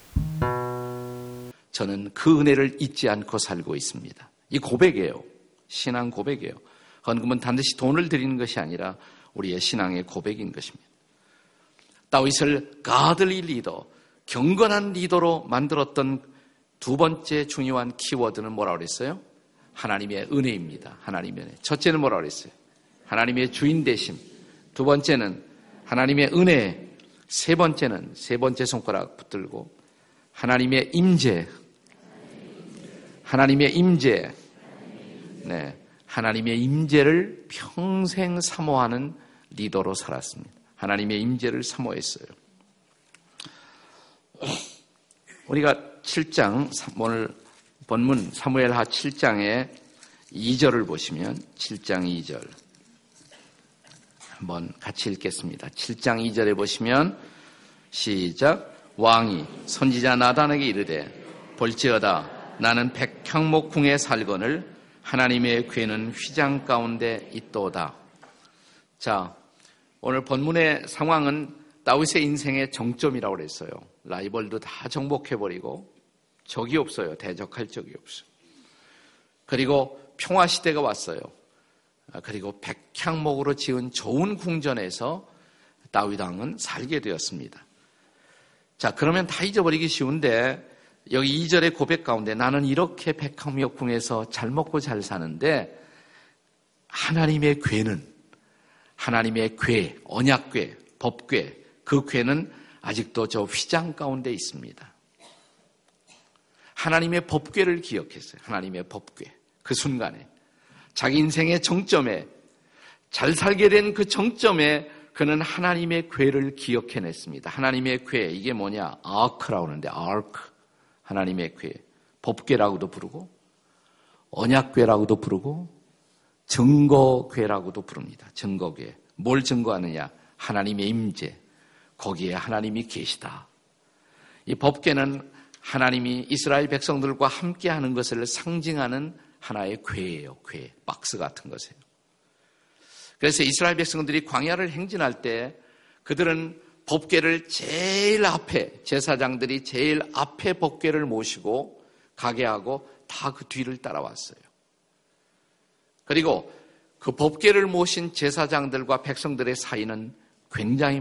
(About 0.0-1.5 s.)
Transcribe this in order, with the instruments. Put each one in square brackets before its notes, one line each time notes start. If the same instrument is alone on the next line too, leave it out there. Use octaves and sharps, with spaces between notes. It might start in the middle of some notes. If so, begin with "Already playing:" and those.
[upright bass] D#3
B2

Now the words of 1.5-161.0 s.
저는 그 은혜를 잊지 않고 살고 있습니다. 이 고백이에요. 신앙 고백이에요. 헌금은 반드시 돈을 드리는 것이 아니라 우리의 신앙의 고백인 것입니다. 다윗을 가들리 리더, 경건한 리더로 만들었던 두 번째 중요한 키워드는 뭐라고 그랬어요? 하나님의 은혜입니다. 하나님의 은혜. 첫째는 뭐라고 그랬어요? 하나님의 주인 되심. 두 번째는 하나님의 은혜. 세 번째는 세 번째 손가락 붙들고 하나님의 임재. 하나님의 임재. 네. 하나님의 임재를 평생 사모하는 리더로 살았습니다. 하나님의 임재를 사모했어요. 우리가 7장 오늘 본문 사무엘하 7장의 2절을 보시면 7장 2절 한번 같이 읽겠습니다. 7장 2절에 보시면 시작 왕이 선지자 나단에게 이르되 볼지어다 나는 백향목궁에 살거늘 하나님의 괴는 휘장 가운데 있도다. 자, 오늘 본문의 상황은 다윗의 인생의 정점이라고 그랬어요. 라이벌도 다 정복해버리고 적이 없어요. 대적할 적이 없어요. 그리고 평화 시대가 왔어요. 아, 그리고 백향목으로 지은 좋은 궁전에서 다윗 왕은 살게 되었습니다. 자, 그러면 다 잊어버리기 쉬운데 여기 2절의 고백 가운데 나는 이렇게 백합역궁에서 잘 먹고 잘 사는데 하나님의 괴는 하나님의 괴, 언약괴, 법괴, 그 괴는 아직도 저 휘장 가운데 있습니다. 하나님의 법괴를 기억했어요. 하나님의 법괴. 그 순간에 자기 인생의 정점에 잘 살게 된그 정점에 그는 하나님의 괴를 기억해냈습니다. 하나님의 괴 이게 뭐냐? 아크라고 하는데 아크 하나님의 괴, 법궤라고도 부르고 언약궤라고도 부르고 증거궤라고도 부릅니다. 증거궤. 뭘 증거하느냐? 하나님의 임재. 거기에 하나님이 계시다. 이 법궤는 하나님이 이스라엘 백성들과 함께 하는 것을 상징하는 하나의 궤예요. 궤. 박스 같은 것이에요. 그래서 이스라엘 백성들이 광야를 행진할 때 그들은 법궤를 제일 앞에 제사장들이 제일 앞에 법궤를 모시고 가게 하고 다그 뒤를 따라왔어요. 그리고 그 법궤를 모신 제사장들과 백성들의 사이는 굉장히